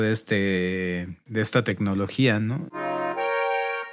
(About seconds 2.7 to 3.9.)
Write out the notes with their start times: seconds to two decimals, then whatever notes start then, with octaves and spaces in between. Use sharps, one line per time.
2.73 C#3 F#3 D#4 F4
3.17 A#4 C#5 G5